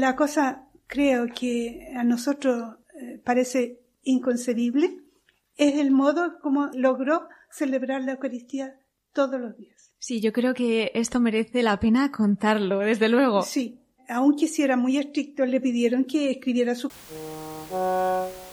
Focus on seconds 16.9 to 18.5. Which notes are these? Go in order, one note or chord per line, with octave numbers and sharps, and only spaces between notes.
D#3
F#3